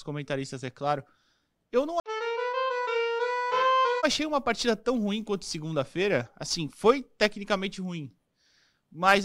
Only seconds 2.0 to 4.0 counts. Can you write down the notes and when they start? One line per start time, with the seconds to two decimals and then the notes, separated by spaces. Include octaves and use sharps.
2.08 A4
2.21 A#4
2.38 B4
2.54 C5
2.70 B4
2.87 A#4
3.19 B4
3.52 A4 C5
3.85 B4